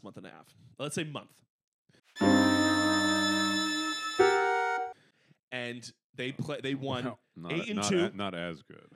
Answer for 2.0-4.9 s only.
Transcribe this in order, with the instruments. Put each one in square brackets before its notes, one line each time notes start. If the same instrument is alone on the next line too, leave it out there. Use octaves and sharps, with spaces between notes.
[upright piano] G2 G3 C4 [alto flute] D#4 [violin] E6 A6
[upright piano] G4 [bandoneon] A#4 F#5